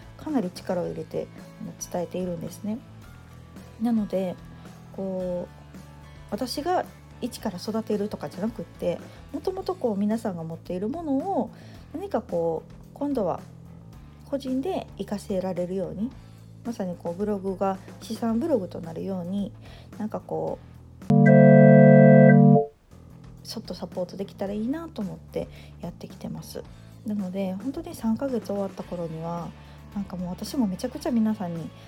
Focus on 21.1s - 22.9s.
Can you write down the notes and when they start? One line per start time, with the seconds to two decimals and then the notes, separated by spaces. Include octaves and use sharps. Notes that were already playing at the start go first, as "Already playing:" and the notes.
Already playing: D3 G3 A#3
21.26 C5 E5